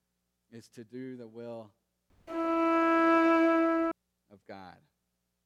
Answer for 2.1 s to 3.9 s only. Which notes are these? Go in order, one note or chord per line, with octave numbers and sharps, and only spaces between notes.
E4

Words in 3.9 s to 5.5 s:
of God?